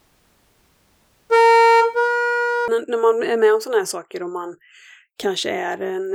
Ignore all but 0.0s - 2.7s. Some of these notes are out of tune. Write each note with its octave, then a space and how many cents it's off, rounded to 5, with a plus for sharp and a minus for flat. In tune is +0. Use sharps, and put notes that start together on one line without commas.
A#4 -20
A#4 +45